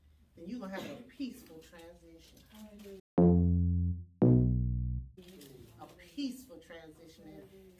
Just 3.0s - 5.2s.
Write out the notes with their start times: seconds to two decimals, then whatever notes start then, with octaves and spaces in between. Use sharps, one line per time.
3.18 F2
4.22 B1